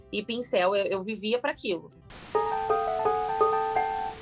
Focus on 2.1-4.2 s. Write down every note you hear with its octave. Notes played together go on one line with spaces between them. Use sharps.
A4 G#5 A#5
A#5
G5 A5
A4 F5 G5
E5 F#5
A5
A4 F#5 G#5
G5 A5
A4
G5 A5
F#5 G5 A5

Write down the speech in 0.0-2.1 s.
e pincel, eu, eu vivia para aquilo.